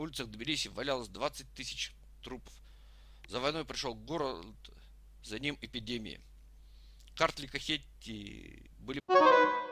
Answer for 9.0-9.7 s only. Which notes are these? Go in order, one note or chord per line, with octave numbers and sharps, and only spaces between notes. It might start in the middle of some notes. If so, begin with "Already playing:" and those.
F#4
C#5
D#4
C5
B4